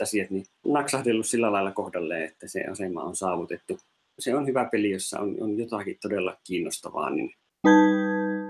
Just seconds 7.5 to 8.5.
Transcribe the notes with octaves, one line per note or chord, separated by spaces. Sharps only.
G3 D#4 B4 A5 G6 G#6